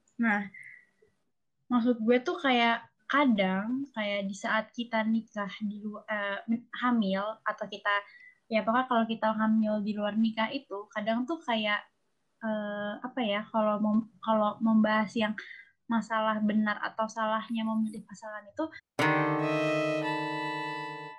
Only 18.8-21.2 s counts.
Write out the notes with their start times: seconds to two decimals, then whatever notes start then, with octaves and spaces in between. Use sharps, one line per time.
18.99 D3 D#3 G4 A4
19.40 D#5 E5
20.03 A5 B5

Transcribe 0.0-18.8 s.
Nah, maksud gue tuh kayak kadang kayak di saat kita nikah di eh, hamil atau kita ya pokoknya kalau kita hamil di luar nikah itu kadang tuh kayak eh, apa ya kalau mem- kalau membahas yang masalah benar atau salahnya memilih pasangan itu